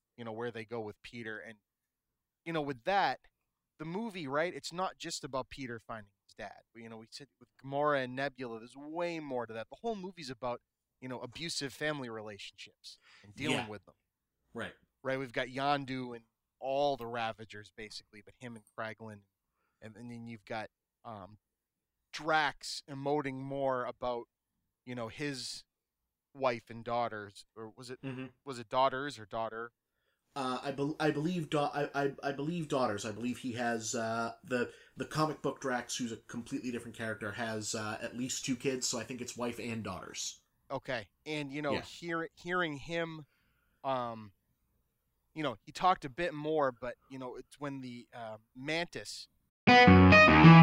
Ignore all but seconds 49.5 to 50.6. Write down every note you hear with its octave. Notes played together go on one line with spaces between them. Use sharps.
B3
F#2
D#5
D#2
E3